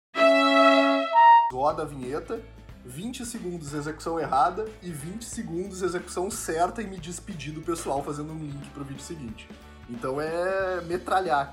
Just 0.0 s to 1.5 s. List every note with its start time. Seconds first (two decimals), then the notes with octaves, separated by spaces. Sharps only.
0.18 C#4 E5
1.15 A#5